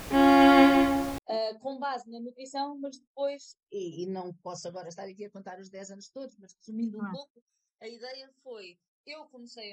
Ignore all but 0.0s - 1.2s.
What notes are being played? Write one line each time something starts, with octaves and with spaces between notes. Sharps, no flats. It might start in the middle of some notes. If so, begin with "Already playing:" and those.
C#4 F4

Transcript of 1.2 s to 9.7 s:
Uh, com base na nutrição, mas depois, e, e, não posso agora estar aqui a contar os 10 anos todos, mas resumindo um uhum. pouco, a ideia foi: eu comecei